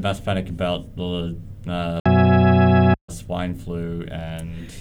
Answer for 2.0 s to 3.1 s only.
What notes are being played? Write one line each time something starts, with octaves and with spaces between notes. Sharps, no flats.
F#2 B2 F#3 E5 G#5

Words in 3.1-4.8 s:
swine flu and